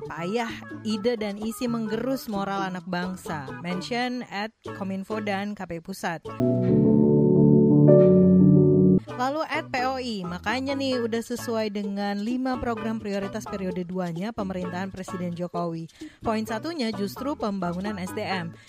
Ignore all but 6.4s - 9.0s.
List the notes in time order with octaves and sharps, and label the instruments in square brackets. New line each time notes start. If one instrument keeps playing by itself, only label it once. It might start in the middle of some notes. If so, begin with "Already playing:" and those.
Already playing: [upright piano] B2 E5
F#3
D2
D2
D3
F#3
D2
D2
D3
F#3 D5
F#2
F#2
D3
F#3
F#2